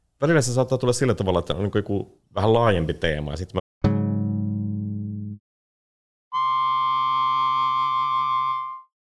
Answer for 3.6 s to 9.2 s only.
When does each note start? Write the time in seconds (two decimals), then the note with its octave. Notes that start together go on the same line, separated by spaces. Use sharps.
3.84 G#2 C#3 F#3
6.35 C6 D6